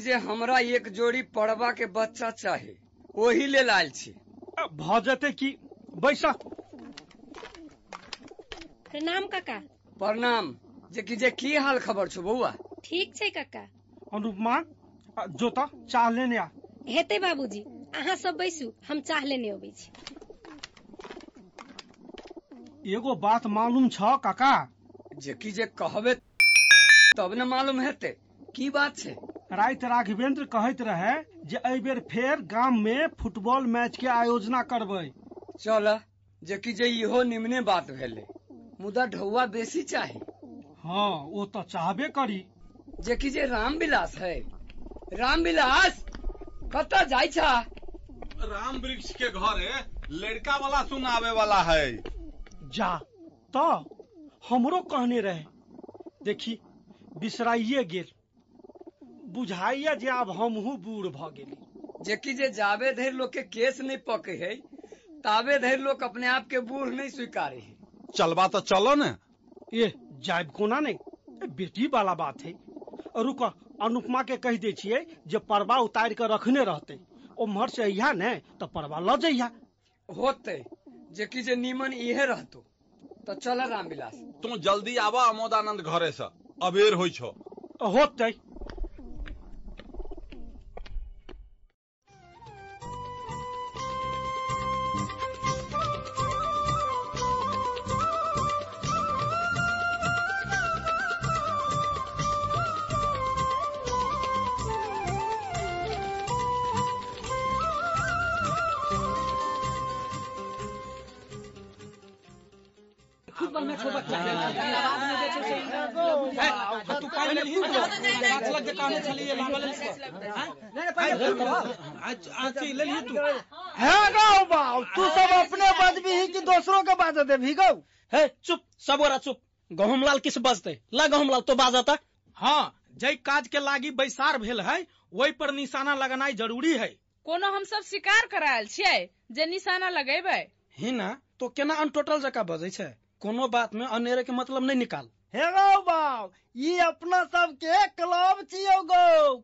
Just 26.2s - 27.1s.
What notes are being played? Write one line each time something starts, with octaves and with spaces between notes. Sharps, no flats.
D7
D#7
G#6
A6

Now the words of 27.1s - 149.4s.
तब न मालूम हेतै। की बात छै? राति राघवेंद्र कहैत रहे जे एहि बेर फेर गाम में फुटबॉल मैच के आयोजना करबै। चल जेकि जे इहो निम्ने बात भेलै। मुदा ढौआ बेसी चाही। हाँ ओ तऽ चाहबे करी। जेकि जे राम विलास है। राम विलास कतऽ जाइ छा राम वृक्ष के घरे लड़का वाला सुनावे वाला है। जा तऽ हमरो कहने रहे। देखी बिसराइए गेल। बुझाइए जे आब हमहू बूढ़ भऽ गेली। जेकि जे जाबे धरि लोग के केस नहीं पके है ताबे धरि लोग अपने आप के बूढ़ नहीं स्वीकारे है। चलबा तो चलो ने। ए जायब कोना नहीं? बेटी वाला बात है। रुक अनुपमा के कह दे छियै जे उतार उतारि के रखने रहते। उम्हर से अहिया ने तो परवा ल जइया होते। जे कि जे नीमन इहे रहतो तो चल रामविलास। तू जल्दी आवा अमोदानंद घरे से अबेर होइ छो। होते। तू। सब अपने बजबी ही कि दूसरों के बाज दे भी गौ? है चुप सबोरा चुप। गहुमलाल किस बजते ला गहुमलाल तो बाजता हाँ जय काज के लागी बैसार भेल है वही पर निशाना लगनाई ज़रूरी है। कोनो हम सब शिकार करायल छियै जे निशाना लगेबै? ही ना तो केना अनटोटल जका बजै छै? कोनो बात में अनेरे के मतलब नहीं निकाल। हे गौ बाऊ ई अपना सब के क्लब छियो गौ।